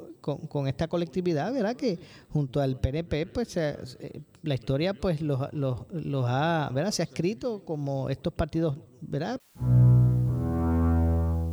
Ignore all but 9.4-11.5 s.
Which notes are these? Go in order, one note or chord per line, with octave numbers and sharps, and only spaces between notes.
B1 B2
E2